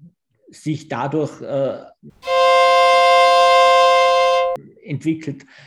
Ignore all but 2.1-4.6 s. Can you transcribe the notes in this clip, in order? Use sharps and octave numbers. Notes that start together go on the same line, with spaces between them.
C5 F5